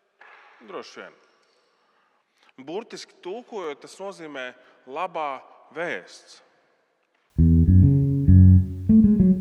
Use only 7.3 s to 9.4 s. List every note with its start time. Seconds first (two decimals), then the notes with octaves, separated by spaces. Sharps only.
7.39 E2
7.68 F#2
7.83 C#3
8.28 F#2
8.89 A3
9.04 G#3
9.20 F#3